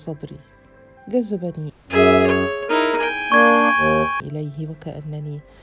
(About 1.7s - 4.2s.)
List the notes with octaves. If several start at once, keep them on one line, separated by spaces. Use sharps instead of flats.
F#2 G#4 E5
C#5
D#4 E4 A#4
G5 G#5
A#3 D4 C#6 G#6
D#2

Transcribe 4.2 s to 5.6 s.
إليه وكأنني